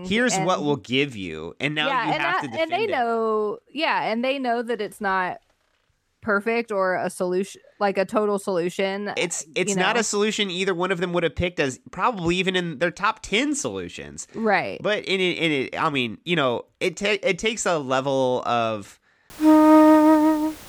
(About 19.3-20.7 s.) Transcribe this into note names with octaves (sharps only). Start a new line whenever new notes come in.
D#4